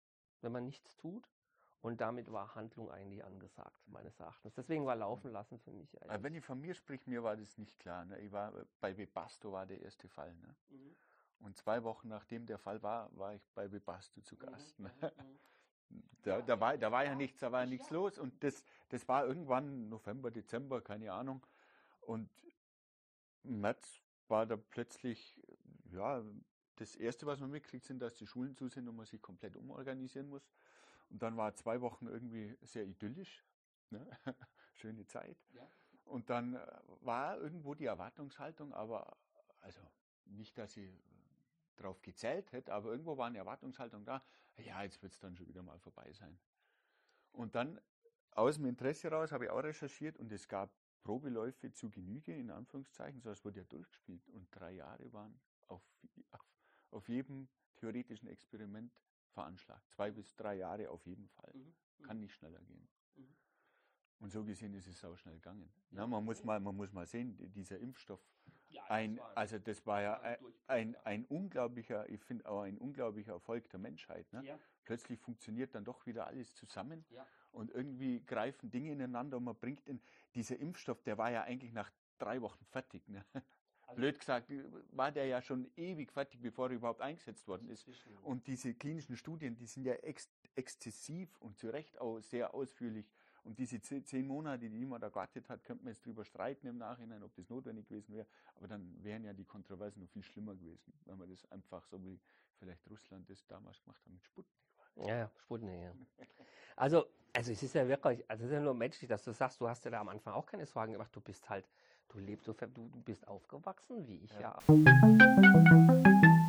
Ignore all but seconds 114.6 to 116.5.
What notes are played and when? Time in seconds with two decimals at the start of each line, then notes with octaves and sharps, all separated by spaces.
114.69 D#3
114.86 C3 G#5
115.03 A3
115.20 C4 G5
115.37 G3
115.43 F#5
115.54 E3
115.66 E3 F#5
115.89 C4
116.05 G3 G#5
116.23 E3 A5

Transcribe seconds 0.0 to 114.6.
wenn man nichts tut. Und damit war Handlung eigentlich angesagt, meines Erachtens. Deswegen war Laufen lassen für mich Aber wenn ich von mir spreche, mir war das nicht klar. Ne? Ich war, bei Webasto war der erste Fall. Ne? Mhm. Und zwei Wochen nachdem der Fall war, war ich bei Webasto zu Gast. Ne? Mhm. Da, da, war, da war ja nichts, da war ja Ja. nichts los. Und das, das war irgendwann November, Dezember, keine Ahnung. Und im März war da plötzlich, ja, das Erste, was man mitkriegt, sind, dass die Schulen zu sind und man sich komplett umorganisieren muss. Und dann war zwei Wochen irgendwie sehr idyllisch. Ne? Schöne Zeit. Ja. Und dann äh, war irgendwo die Erwartungshaltung, aber also nicht, dass ich drauf gezählt hätte, aber irgendwo war eine Erwartungshaltung da, ja, jetzt wird es dann schon wieder mal vorbei sein. Und dann aus dem Interesse raus habe ich auch recherchiert und es gab Probeläufe zu Genüge, in Anführungszeichen, so es wurde ja durchgespielt und drei Jahre waren auf, auf, auf jedem theoretischen Experiment veranschlagt. Zwei bis drei Jahre auf jeden Fall. Kann nicht schneller gehen. Mhm. Und so gesehen ist es auch schnell gegangen. Ja, Ja, man, muss mal, man muss mal sehen, die- dieser Impfstoff, Ja, das ein, war- also das war ja ein ein, unglaublicher, ich finde auch ein unglaublicher Erfolg der Menschheit. Ne? Ja, Plötzlich funktioniert dann doch wieder alles zusammen ja. und irgendwie greifen Dinge ineinander und man bringt in, dieser Impfstoff, der war ja eigentlich nach drei Wochen fertig. Ne? Also- Blöd gesagt, war der ja schon ewig fertig, bevor er überhaupt eingesetzt worden ist. Und diese klinischen Studien, die sind ja ex exzessiv und zu Recht auch sehr ausführlich. Und diese ze- zehn Monate, die man da gewartet hat, könnte man jetzt drüber streiten im Nachhinein, ob das notwendig gewesen wäre. Aber dann wären ja die Kontroversen noch viel schlimmer gewesen, wenn man das einfach so wie vielleicht Russland das damals gemacht hat mit Sputnik. Ja, ja, Sputnik, ja. Also, also es ist ja wirklich, also es ist ja nur menschlich, dass du sagst, du hast ja da am Anfang auch keine Sorgen gemacht, du bist halt, du lebst, du, du, bist aufgewachsen, wie ich ja, Ja.